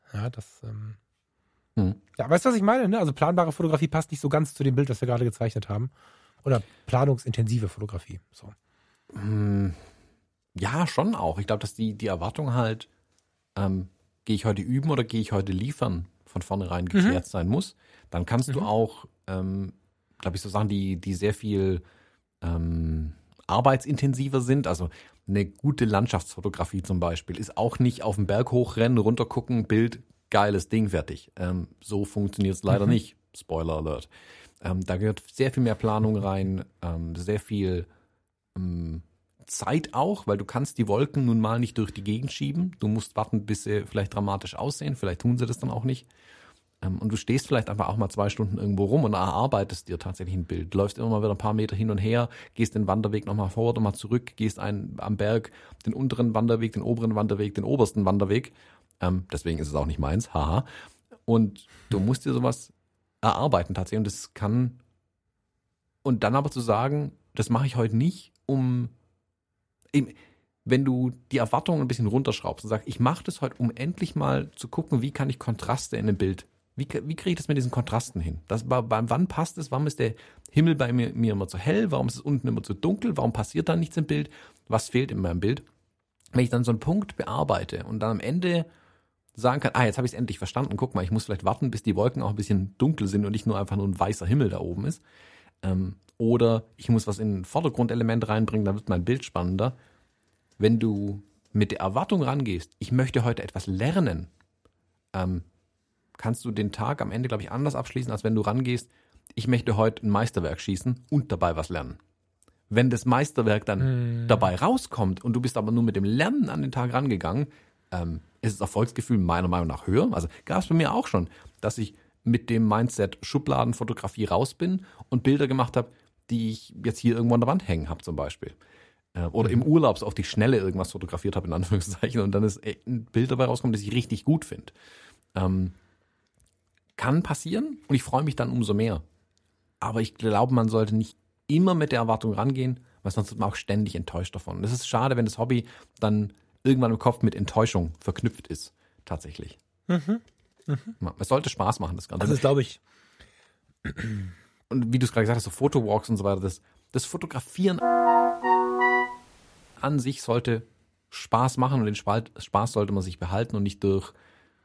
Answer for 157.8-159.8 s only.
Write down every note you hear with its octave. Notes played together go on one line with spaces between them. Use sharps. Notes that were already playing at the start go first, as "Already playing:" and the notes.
Already playing: B3 F4
A#5
B3 F#4 A#5
B5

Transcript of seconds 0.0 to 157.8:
Ja, das. Ähm, mhm. Ja, weißt du, was ich meine? Ne? Also planbare Fotografie passt nicht so ganz zu dem Bild, das wir gerade gezeichnet haben. Oder planungsintensive Fotografie. So. Hm. Ja, schon auch. Ich glaube, dass die, die Erwartung halt, ähm, gehe ich heute üben oder gehe ich heute liefern, von vornherein geklärt mhm. sein muss. Dann kannst du mhm. auch, ähm, glaube ich, so Sachen, die, die sehr viel ähm, arbeitsintensiver sind. Also eine gute Landschaftsfotografie zum Beispiel ist auch nicht auf den Berg hochrennen, runtergucken, Bild, geiles Ding, fertig. Ähm, so funktioniert es leider mhm. nicht. Spoiler Alert. Ähm, da gehört sehr viel mehr Planung rein, ähm, sehr viel ähm, Zeit auch, weil du kannst die Wolken nun mal nicht durch die Gegend schieben. Du musst warten, bis sie vielleicht dramatisch aussehen. Vielleicht tun sie das dann auch nicht. Ähm, und du stehst vielleicht einfach auch mal zwei Stunden irgendwo rum und erarbeitest dir tatsächlich ein Bild. Läufst immer mal wieder ein paar Meter hin und her, gehst den Wanderweg nochmal vor oder mal zurück, gehst ein, am Berg den unteren Wanderweg, den oberen Wanderweg, den obersten Wanderweg. Ähm, deswegen ist es auch nicht meins, haha. Und du musst dir sowas erarbeiten tatsächlich. Und das kann, und dann aber zu sagen, das mache ich heute nicht, um, wenn du die Erwartungen ein bisschen runterschraubst und sagst, ich mache das heute, um endlich mal zu gucken, wie kann ich Kontraste in einem Bild, wie, wie kriege ich das mit diesen Kontrasten hin? Das, wann passt es? Warum ist der Himmel bei mir, mir immer zu hell? Warum ist es unten immer zu dunkel? Warum passiert da nichts im Bild? Was fehlt in meinem Bild? Wenn ich dann so einen Punkt bearbeite und dann am Ende sagen kann, ah, jetzt habe ich es endlich verstanden, guck mal, ich muss vielleicht warten, bis die Wolken auch ein bisschen dunkel sind und nicht nur einfach nur ein weißer Himmel da oben ist. Ähm, oder ich muss was in ein Vordergrundelement reinbringen, dann wird mein Bild spannender. Wenn du mit der Erwartung rangehst, ich möchte heute etwas lernen, ähm, kannst du den Tag am Ende, glaube ich, anders abschließen, als wenn du rangehst, ich möchte heute ein Meisterwerk schießen und dabei was lernen. Wenn das Meisterwerk dann hm. dabei rauskommt und du bist aber nur mit dem Lernen an den Tag rangegangen, ähm, ist das Erfolgsgefühl meiner Meinung nach höher. Also gab es bei mir auch schon, dass ich mit dem Mindset Schubladenfotografie raus bin und Bilder gemacht habe, die ich jetzt hier irgendwo an der Wand hängen habe zum Beispiel. Äh, oder im Urlaub so auf die Schnelle irgendwas fotografiert habe, in Anführungszeichen, und dann ist ein Bild dabei rauskommt, das ich richtig gut finde. Ähm, kann passieren und ich freue mich dann umso mehr. Aber ich glaube, man sollte nicht immer mit der Erwartung rangehen, weil sonst wird man auch ständig enttäuscht davon. Das ist schade, wenn das Hobby dann irgendwann im Kopf mit Enttäuschung verknüpft ist, tatsächlich. Mhm. Mhm. Es sollte Spaß machen, das Ganze. Das ist, glaube ich. Und wie du es gerade gesagt hast, so Fotowalks und so weiter, das, das Fotografieren